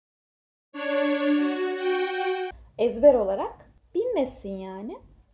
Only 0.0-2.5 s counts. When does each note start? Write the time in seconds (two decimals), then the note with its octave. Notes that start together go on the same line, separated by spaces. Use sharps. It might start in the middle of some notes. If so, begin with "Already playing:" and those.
0.73 D4 C#5
1.36 F#4
1.74 F#4 G5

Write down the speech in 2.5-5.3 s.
ezber olarak bilmesin yani.